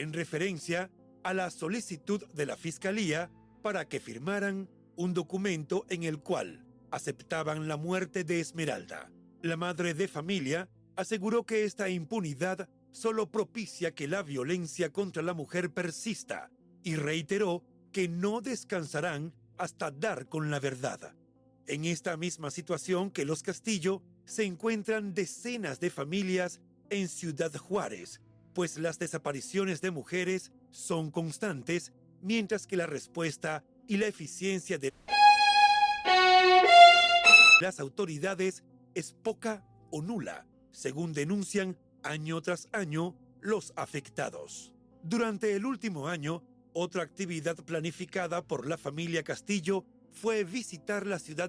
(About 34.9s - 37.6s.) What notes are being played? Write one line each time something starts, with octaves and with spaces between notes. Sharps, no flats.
G#5
F#4
F5
E6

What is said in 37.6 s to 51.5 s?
las autoridades es poca o nula, según denuncian año tras año los afectados. Durante el último año, otra actividad planificada por la familia Castillo fue visitar la ciudad